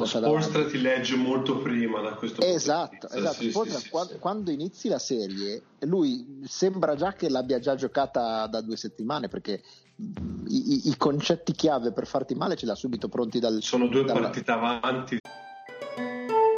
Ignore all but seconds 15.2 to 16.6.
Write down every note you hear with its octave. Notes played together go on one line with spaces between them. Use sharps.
G5
B4
C#5
B3
A4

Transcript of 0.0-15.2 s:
c'è davanti. Spolstra ti legge molto prima da questo esatto, punto esatto. Sì, Spolstra, sì, quando, sì. quando, inizi la serie lui sembra già che l'abbia già giocata da due settimane perché i, i, concetti chiave per farti male ce l'ha subito pronti dal sono due dalla... partite avanti